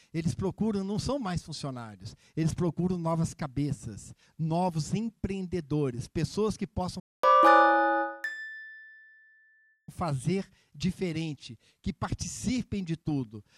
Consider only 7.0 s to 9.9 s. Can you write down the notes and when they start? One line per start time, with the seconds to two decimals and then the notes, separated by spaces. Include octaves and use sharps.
7.23 C5 D5 B5 D6
7.43 E4 C#5 G#5 D#6 F#6 A6
8.24 A6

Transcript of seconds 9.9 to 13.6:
fazer diferente, que participem de tudo.